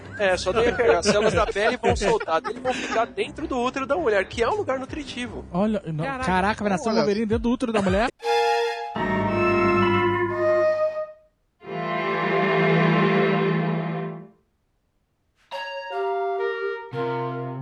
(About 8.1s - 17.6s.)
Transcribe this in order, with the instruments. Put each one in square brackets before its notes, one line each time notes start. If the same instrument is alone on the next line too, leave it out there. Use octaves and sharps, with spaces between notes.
[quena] A#4 [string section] F5 G#5 A5
[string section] G#1 G2 [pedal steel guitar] A3 D#4 [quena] F#4 [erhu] A#5
[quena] F4 [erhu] E6
[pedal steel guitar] B5
[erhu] D#5
[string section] E3 G3 A3 F4
[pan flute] C#5 [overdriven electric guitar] A#5
[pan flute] G4 [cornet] F5
[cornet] A#4
[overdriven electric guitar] C3 [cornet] F4 [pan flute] A#4